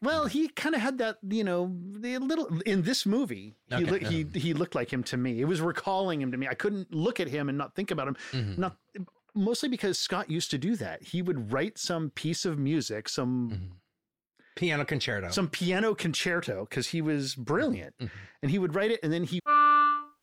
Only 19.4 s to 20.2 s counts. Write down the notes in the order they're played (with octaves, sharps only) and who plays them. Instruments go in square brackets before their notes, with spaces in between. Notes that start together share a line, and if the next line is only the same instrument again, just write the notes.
[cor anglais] D4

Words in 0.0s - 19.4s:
Well, him. he kind of had that, you know, the little in this movie. He Okay, look, he he looked like him to me. It was recalling him to me. I couldn't look at him and not think about him. Mm-hmm. Not mostly because Scott used to do that. He would write some piece of music, some Mm-hmm. piano concerto. some piano concerto because he was brilliant, Mm-hmm. and he would write it, and then he